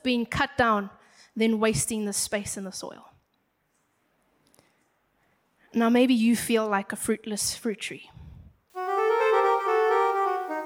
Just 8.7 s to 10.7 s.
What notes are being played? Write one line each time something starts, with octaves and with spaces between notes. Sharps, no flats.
F#4
G4
A4
A#4
A4 C5
G4 A#4
G4 A#4
G4
F#4 A4
G4 A#4
G4
F#4
D#4